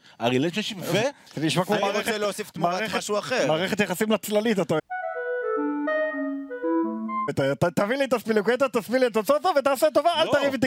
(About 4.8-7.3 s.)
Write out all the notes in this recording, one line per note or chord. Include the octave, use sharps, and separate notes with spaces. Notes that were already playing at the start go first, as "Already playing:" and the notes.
F#5
E5
B4
A4
D4
D#5
C#4
B4
E4
A3
C6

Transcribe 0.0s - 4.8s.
ה-relationship ו... זה נשמע כמו אני רוצה מערכת... להוסיף תמורת מערכת- משהו אחר. מערכת יחסים לצללית, אתה.